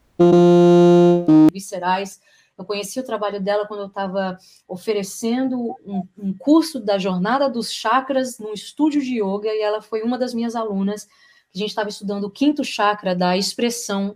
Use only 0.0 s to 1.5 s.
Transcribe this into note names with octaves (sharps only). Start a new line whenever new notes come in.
F3
F3
D#3